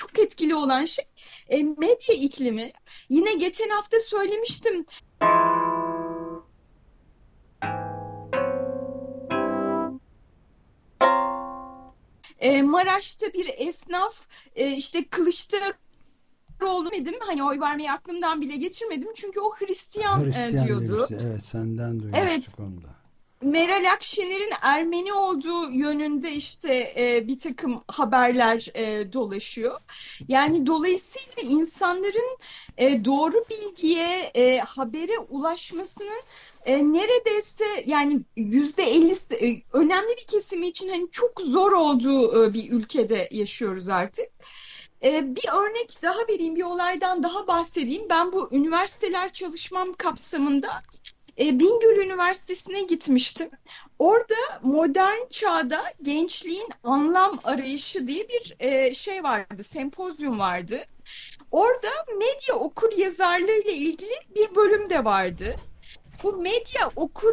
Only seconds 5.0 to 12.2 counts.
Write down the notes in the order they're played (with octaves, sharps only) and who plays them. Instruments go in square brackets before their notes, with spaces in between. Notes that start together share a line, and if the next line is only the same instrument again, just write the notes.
[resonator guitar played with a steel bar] E3 F3 G#3 E4
[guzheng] G#2 E3 A#3 [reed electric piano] G5 G#5
[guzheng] F3 B3 C4 [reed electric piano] C5 C#5
[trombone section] G2 G3 E4 [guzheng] C4 G#5
[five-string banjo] C4 F4 C#5 D#5 A#5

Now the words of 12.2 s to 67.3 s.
e, Maraş'ta bir esnaf e, işte Kılıçdaroğlu dedim. Hani oy vermeyi aklımdan bile geçirmedim. Çünkü o Hristiyan, Hristiyan diyordu. Birisi. Evet senden duymuştuk evet. onu da. Meral Akşener'in Ermeni olduğu yönünde işte e, bir takım haberler e, dolaşıyor. Yani dolayısıyla insanların e, doğru bilgiye, e, habere ulaşmasının e, neredeyse yani yüzde ellisi e, önemli bir kesimi için hani çok zor olduğu e, bir ülkede yaşıyoruz artık. E, bir örnek daha vereyim, bir olaydan daha bahsedeyim. Ben bu üniversiteler çalışmam kapsamında e, Bingöl Üniversitesi'ne gitmiştim. Orada modern çağda gençliğin anlam arayışı diye bir e, şey vardı, sempozyum vardı. Orada medya okur yazarlığı ile ilgili bir bölüm de vardı. Bu medya okur